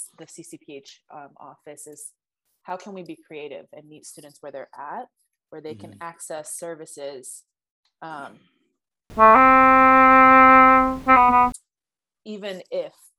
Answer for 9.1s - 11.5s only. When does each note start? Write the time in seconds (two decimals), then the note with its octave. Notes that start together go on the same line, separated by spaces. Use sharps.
9.19 A3
9.35 C4
11.08 C4
11.16 B3
11.30 B3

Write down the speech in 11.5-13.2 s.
even if